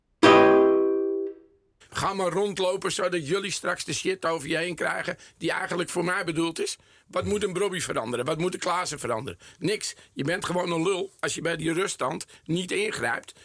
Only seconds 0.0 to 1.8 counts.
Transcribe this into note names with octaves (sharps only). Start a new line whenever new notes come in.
E4 G4 B4 D#5